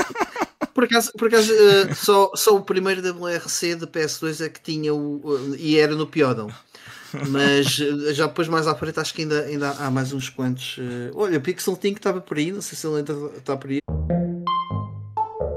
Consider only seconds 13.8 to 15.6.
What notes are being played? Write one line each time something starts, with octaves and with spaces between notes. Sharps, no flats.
D#2
F3
C6
G#1
A4
D2